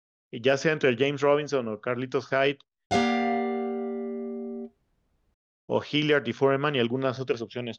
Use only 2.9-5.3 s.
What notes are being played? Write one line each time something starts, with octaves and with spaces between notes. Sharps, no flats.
A#3 G4 D5 F5 F#5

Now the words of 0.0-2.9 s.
ya sea entre James Robinson o Carlitos Hyde